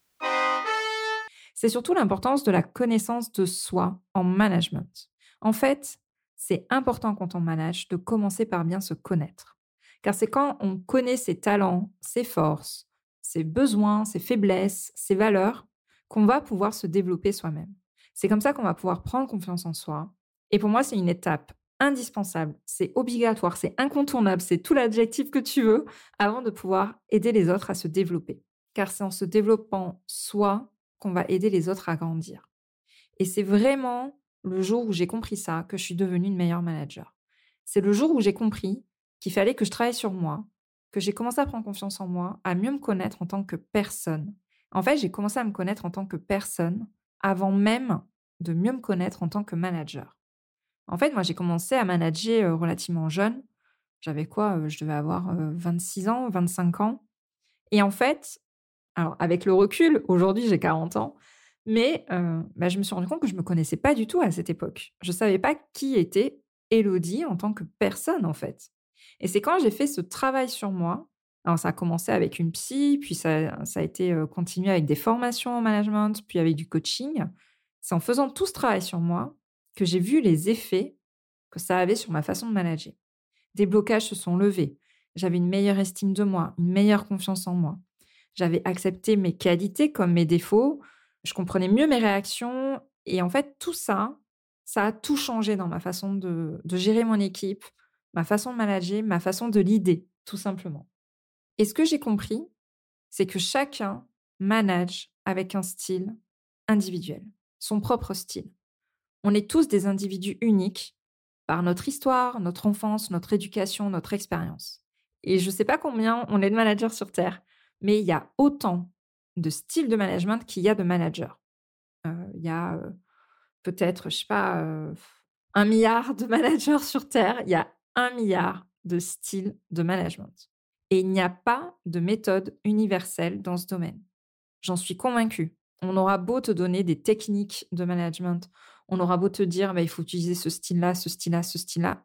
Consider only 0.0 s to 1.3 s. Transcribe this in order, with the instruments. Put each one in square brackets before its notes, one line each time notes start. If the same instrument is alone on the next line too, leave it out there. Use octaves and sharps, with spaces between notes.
[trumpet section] C4 D#4 F#4 C5 B5 D#6
A4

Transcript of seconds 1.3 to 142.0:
C'est surtout l'importance de la connaissance de soi en management. En fait, c'est important quand on manage de commencer par bien se connaître. Car c'est quand on connaît ses talents, ses forces, ses besoins, ses faiblesses, ses valeurs, qu'on va pouvoir se développer soi-même. C'est comme ça qu'on va pouvoir prendre confiance en soi. Et pour moi, c'est une étape indispensable, c'est obligatoire, c'est incontournable, c'est tout l'adjectif que tu veux avant de pouvoir aider les autres à se développer. Car c'est en se développant soi qu'on va aider les autres à grandir. Et c'est vraiment le jour où j'ai compris ça que je suis devenue une meilleure manager. C'est le jour où j'ai compris qu'il fallait que je travaille sur moi, que j'ai commencé à prendre confiance en moi, à mieux me connaître en tant que personne. En fait, j'ai commencé à me connaître en tant que personne avant même de mieux me connaître en tant que manager. En fait, moi, j'ai commencé à manager euh, relativement jeune. J'avais quoi euh, Je devais avoir 26 euh, ans, 25 ans. Et en fait, alors avec le recul, aujourd'hui j'ai 40 ans, mais bah, je me suis rendu compte que je me connaissais pas du tout à cette époque. Je savais pas qui était Elodie en tant que personne en fait. Et c'est quand j'ai fait ce travail sur moi, alors ça a commencé avec une psy, puis ça, a été euh, continué avec des formations en management, puis avec du coaching. C'est en faisant tout ce travail sur moi que j'ai vu les effets que ça avait sur ma façon de manager. Des blocages se sont levés. J'avais une meilleure estime de moi, une meilleure confiance en moi. J'avais accepté mes qualités comme mes défauts. Je comprenais mieux mes réactions. Et en fait, tout ça, ça a tout changé dans ma façon de gérer mon équipe, ma façon de manager, ma façon de l'idée, tout simplement. Et ce que j'ai compris, c'est que chacun manage avec un style individuel, son propre style. On est tous des individus uniques par notre histoire, notre enfance, notre éducation, notre expérience. Et je ne sais pas combien on est de managers sur Terre, mais il y a autant de styles de management qu'il y a de managers. Euh, il y a euh, peut-être, je sais pas, euh, un milliard de managers sur Terre. Il y a un milliard de styles de management. Et il n'y a pas de méthode universelle dans ce domaine. J'en suis convaincue. On aura beau te donner des techniques de management, on aura beau te dire, bah, il faut utiliser ce style-là, ce style-là, ce style-là.